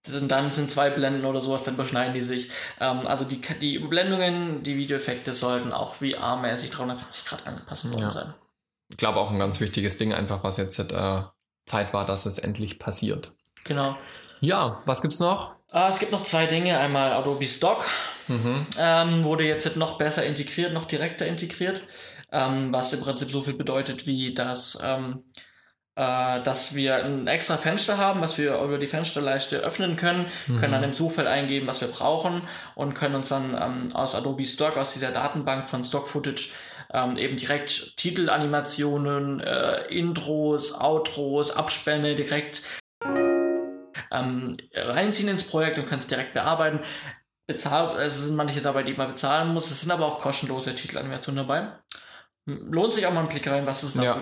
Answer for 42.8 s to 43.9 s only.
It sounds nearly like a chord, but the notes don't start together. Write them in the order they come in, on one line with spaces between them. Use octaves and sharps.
A#4 C#4 F#4 F4 D#5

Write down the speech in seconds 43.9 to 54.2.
ähm, reinziehen ins Projekt und kann es direkt bearbeiten. Bezahl es sind manche dabei, die man bezahlen muss. Es sind aber auch kostenlose Titelanimationen dabei. Lohnt sich auch mal einen Blick rein, was es dafür ja.